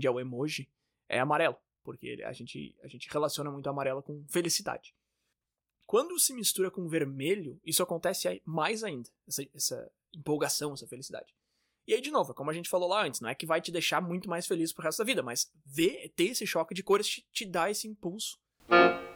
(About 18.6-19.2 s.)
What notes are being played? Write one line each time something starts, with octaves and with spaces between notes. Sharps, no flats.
F#2 A#2 F3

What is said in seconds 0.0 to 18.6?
dia é o emoji, é amarelo, porque a gente, a gente relaciona muito amarelo com felicidade. Quando se mistura com vermelho, isso acontece mais ainda, essa, essa empolgação, essa felicidade. E aí, de novo, como a gente falou lá antes, não é que vai te deixar muito mais feliz pro resto da vida, mas ver, ter esse choque de cores te, te dá esse impulso